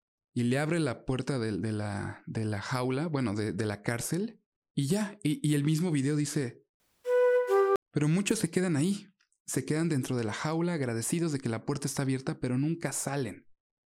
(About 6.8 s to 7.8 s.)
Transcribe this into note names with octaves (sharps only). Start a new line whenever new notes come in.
B4
G4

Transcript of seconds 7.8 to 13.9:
pero muchos se quedan ahí, se quedan dentro de la jaula agradecidos de que la puerta está abierta, pero nunca salen.